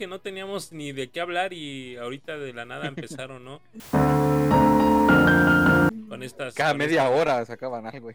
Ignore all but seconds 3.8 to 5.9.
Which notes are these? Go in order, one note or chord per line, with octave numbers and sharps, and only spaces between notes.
D2 D3 A3 C4
D2 D3 A3 C4 A#5
A#5
F2 D3 F3 A#3 F6
G6
F6
D3 F3 A#3 F6